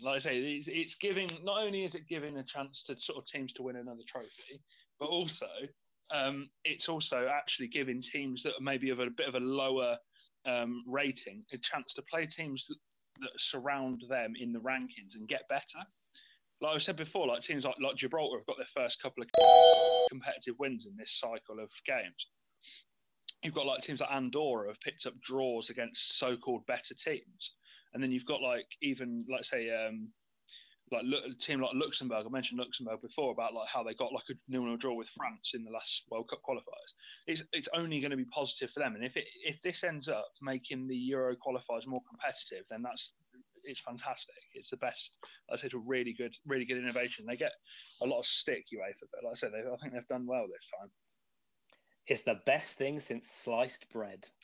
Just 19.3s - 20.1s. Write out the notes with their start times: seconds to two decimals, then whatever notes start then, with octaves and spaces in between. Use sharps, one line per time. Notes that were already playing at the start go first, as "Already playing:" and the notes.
19.34 E5
19.38 B4
19.41 G5
19.44 F#5